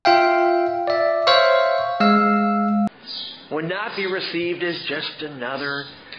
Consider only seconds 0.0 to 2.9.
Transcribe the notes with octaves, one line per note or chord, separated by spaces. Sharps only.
F4 E5 F5 G5
D5 E5
C5 C#5 E5 F5 C#6
G#3 F5 E6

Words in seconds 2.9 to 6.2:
would not be received as just another